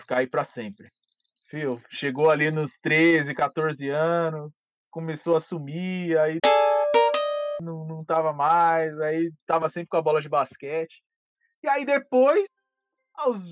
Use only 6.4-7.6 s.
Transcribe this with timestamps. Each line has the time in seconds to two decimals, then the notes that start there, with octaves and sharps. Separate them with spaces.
6.44 G#4 A4 D5
6.94 A#4
7.14 D#5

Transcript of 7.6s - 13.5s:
não, não tava mais, aí tava sempre com a bola de basquete. E aí depois, aos